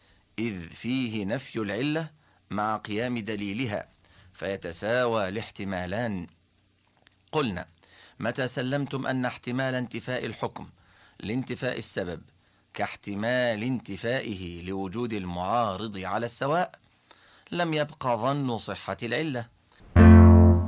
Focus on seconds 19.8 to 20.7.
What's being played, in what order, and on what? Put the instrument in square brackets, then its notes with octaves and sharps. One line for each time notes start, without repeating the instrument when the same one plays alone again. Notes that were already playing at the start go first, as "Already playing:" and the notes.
[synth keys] F2 A3